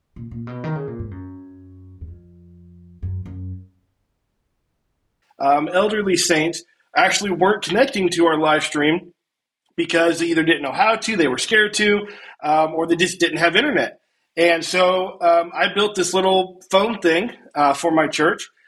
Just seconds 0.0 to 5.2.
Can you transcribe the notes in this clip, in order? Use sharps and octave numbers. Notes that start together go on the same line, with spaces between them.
A#2
A#2
B2
D#3
C#3
A#2
G#2
F#2
F#2
F2
F#2
F#2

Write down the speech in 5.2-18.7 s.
um, elderly saints actually weren't connecting to our live stream because they either didn't know how to, they were scared to, um, or they just didn't have internet. And so um, I built this little phone thing uh, for my church,